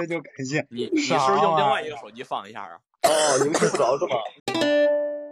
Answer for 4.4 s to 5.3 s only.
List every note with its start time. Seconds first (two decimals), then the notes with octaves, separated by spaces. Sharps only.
4.48 G4
4.54 E4
4.61 D4